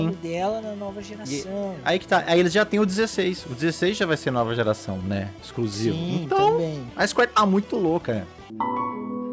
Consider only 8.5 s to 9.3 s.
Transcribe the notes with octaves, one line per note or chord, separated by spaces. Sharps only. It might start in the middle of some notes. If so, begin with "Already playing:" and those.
Already playing: A2
B3 B5
B3 C#6
G#3
B3